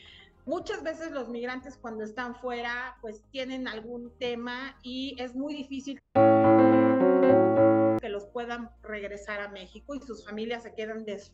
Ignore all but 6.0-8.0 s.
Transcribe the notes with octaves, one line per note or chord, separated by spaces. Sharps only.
A2 C#4
A2
C4
C4
F#3 C#4
C4
A2 C#4
A2 C#4